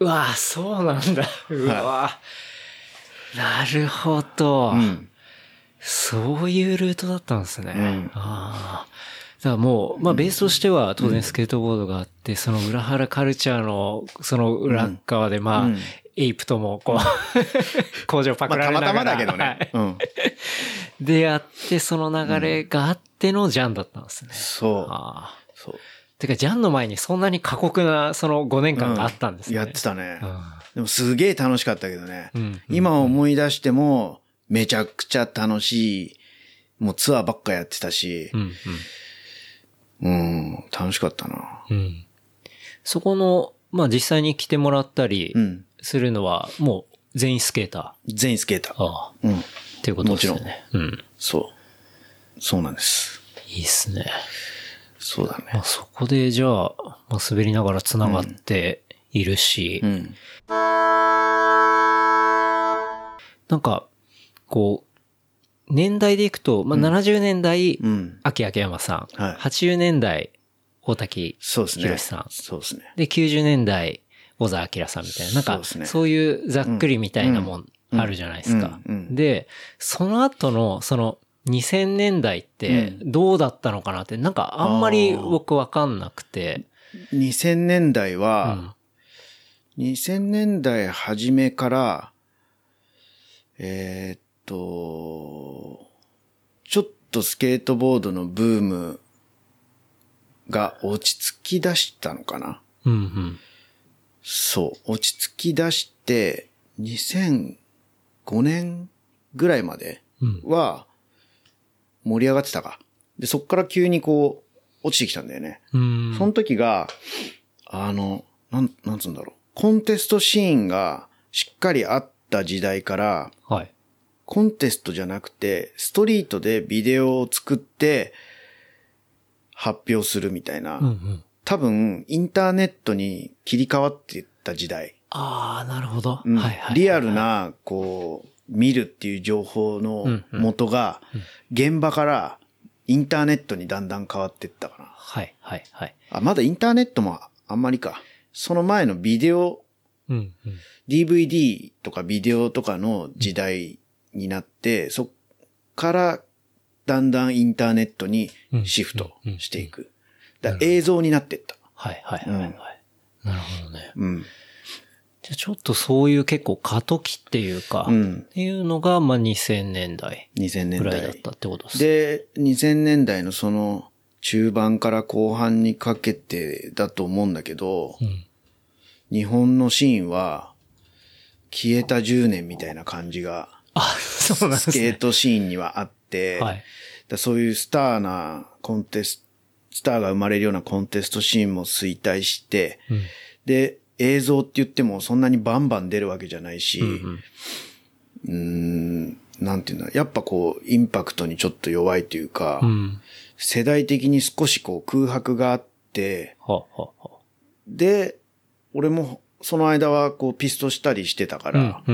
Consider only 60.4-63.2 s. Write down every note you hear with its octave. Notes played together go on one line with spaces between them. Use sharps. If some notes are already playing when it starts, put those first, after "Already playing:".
A3 E4 A4